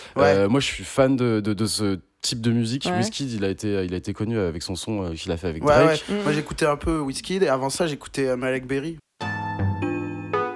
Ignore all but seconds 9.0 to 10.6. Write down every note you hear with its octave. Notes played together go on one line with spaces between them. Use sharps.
E2 G#2 A5
G2
D4 F4 D#7
B3 G#4